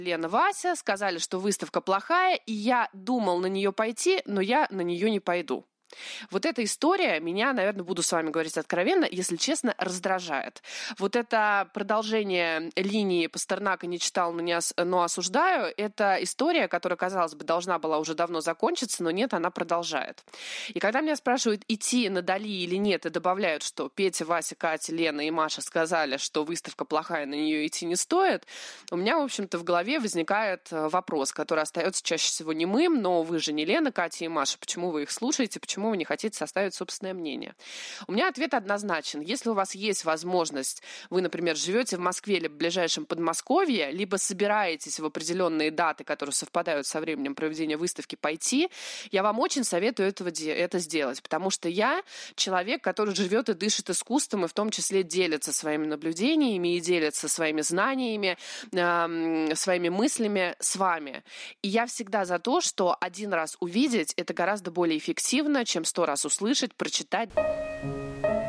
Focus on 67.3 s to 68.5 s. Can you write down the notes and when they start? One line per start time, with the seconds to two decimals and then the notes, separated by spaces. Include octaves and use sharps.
67.37 C#4 D#5
67.83 C#3
68.24 D#5
68.28 A3 E5